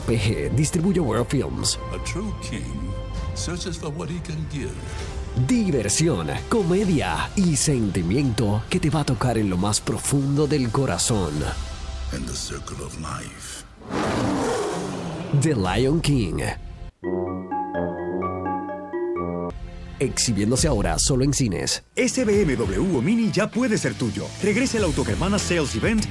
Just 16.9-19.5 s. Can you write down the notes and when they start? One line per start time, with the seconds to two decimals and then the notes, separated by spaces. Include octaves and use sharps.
17.04 F#2 F4
17.27 G#4
17.51 D4
17.74 F2 D5
17.98 F4
18.09 F#2
18.22 G#4
18.45 D4
18.69 D5
18.93 F4
19.16 F2 G#4